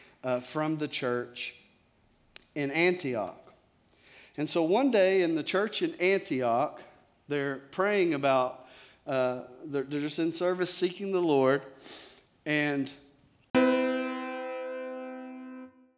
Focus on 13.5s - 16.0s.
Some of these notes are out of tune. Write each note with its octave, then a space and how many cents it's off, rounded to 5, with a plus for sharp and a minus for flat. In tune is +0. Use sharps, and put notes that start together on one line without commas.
C4 -30 E4 +0 B4 +5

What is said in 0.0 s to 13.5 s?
uh, from the church in Antioch. And so one day in the church in Antioch, they're praying about, uh, they're, they're just in service seeking the Lord, and